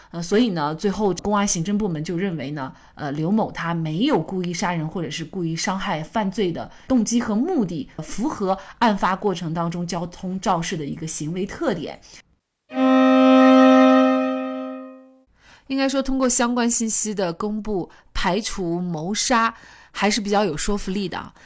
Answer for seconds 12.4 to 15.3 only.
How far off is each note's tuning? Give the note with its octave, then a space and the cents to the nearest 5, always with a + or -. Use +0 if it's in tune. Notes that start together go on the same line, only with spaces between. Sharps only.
C4 +0 D#5 +0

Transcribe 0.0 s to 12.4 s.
呃，所以呢，最后公安行政部门就认为呢，呃，刘某他没有故意杀人或者是故意伤害犯罪的动机和目的，符合案发过程当中交通肇事的一个行为特点。